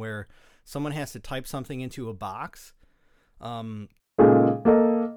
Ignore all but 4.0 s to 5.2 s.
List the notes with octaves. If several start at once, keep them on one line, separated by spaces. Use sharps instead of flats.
A#2 C#3 G#3 D#4 G#4 A4
A#3 A4 D#5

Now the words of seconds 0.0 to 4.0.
where someone has to type something into a box um,